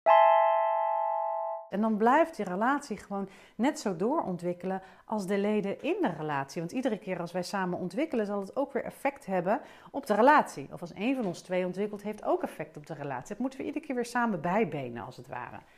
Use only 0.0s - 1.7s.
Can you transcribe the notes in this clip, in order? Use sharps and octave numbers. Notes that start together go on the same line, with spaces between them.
E5 G#5 A5 C6